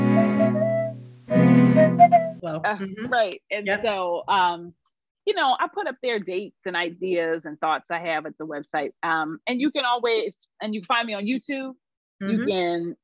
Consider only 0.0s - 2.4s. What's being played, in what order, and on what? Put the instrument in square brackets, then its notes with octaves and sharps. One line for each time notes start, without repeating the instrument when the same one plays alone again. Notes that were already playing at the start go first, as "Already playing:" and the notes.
Already playing: [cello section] B2 G#3 C#4
[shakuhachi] E5
E5
D#5
E5
[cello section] C3 F3 G#3 B3 [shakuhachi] D#5
[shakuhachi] D#5
F5
F5
E5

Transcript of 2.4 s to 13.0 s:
well. Uh, mm-hmm. Right. And yep. so um, you know, I put up their dates and ideas and thoughts I have at the website. Um, and you can always, and you can find me on YouTube. Mm-hmm. You can